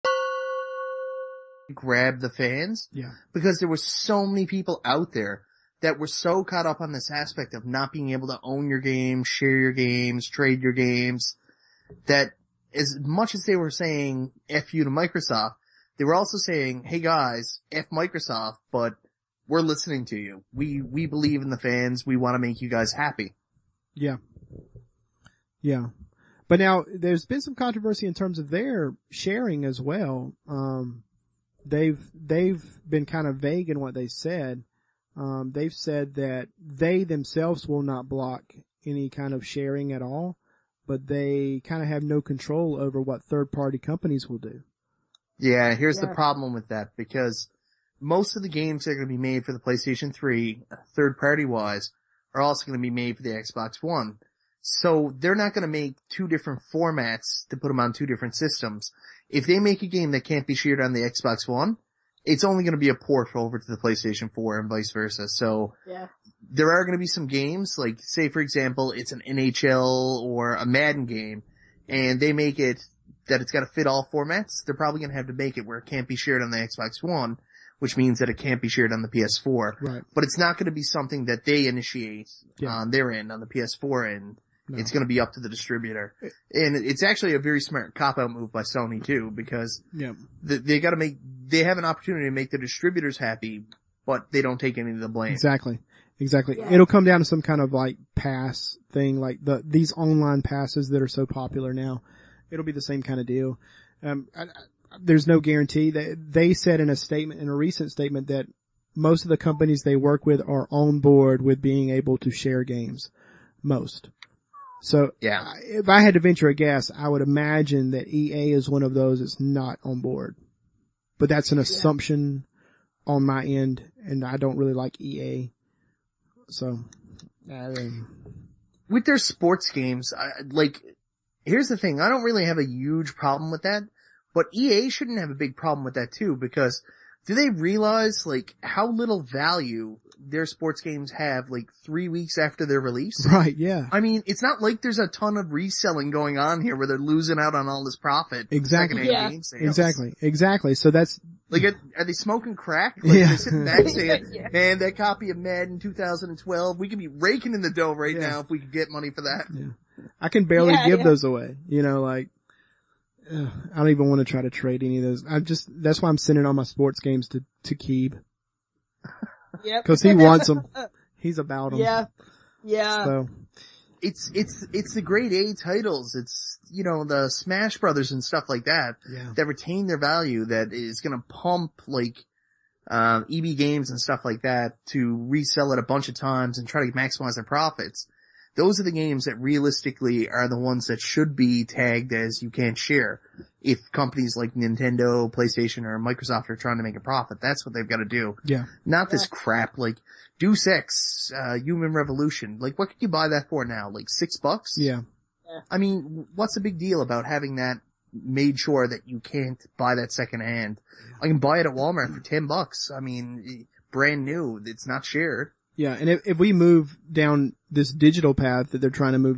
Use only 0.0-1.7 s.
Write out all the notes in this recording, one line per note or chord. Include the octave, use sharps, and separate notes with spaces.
C5 C#6 F#6